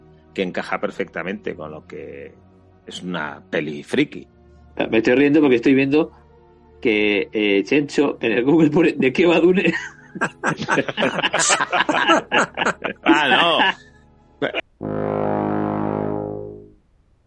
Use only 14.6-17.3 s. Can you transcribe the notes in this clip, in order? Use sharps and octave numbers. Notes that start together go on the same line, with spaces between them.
G#1 G#2